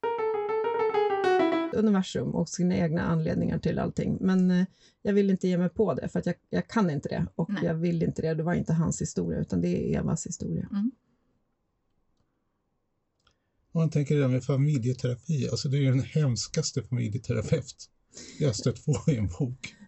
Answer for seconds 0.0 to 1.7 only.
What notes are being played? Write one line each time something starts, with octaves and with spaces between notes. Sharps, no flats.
A#4
A4
G#4
A4
A#4
A#4
A4
A4
G#4
G4
F#4
E4
E4